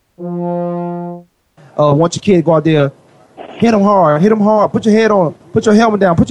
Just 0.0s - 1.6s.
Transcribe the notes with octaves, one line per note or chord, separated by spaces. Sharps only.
F3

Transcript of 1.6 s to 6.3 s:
uh, want your kid to go out there, hit them hard, hit them hard, put your head on, put your helmet down, put